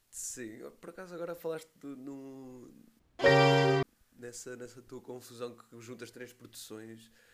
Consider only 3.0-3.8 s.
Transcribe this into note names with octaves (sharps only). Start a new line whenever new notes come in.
C#3 G4 A#4 C#5 A#6